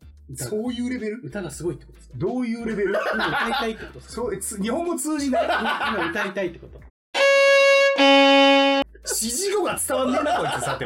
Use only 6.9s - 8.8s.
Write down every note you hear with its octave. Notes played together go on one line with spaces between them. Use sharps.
C#5
C#4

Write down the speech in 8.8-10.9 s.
指示語が伝わんねえな、こいつさて。